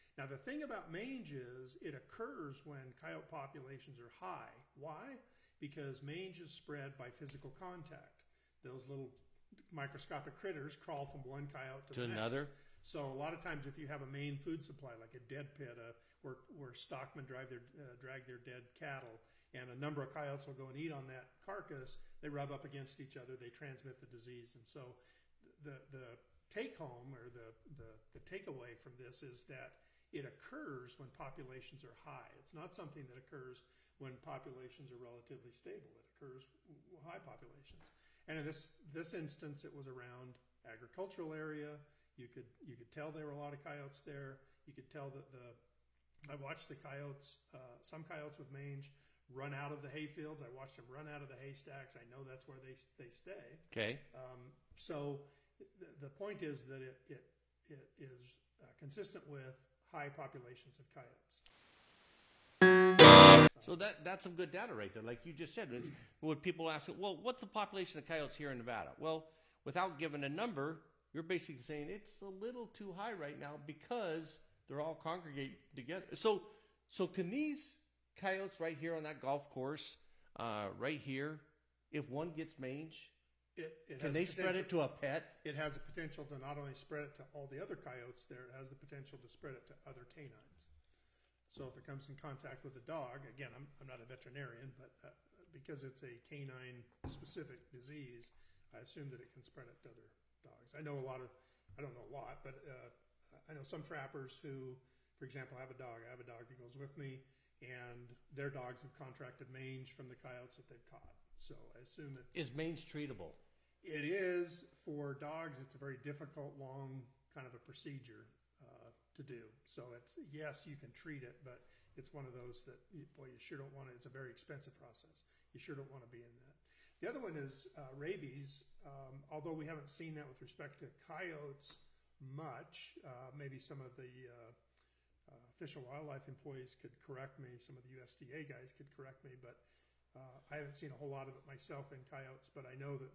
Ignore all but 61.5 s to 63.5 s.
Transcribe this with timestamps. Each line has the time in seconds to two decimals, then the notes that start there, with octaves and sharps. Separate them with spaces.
62.61 F#3 G#6
63.00 F#2 B2 D#3 B4 D5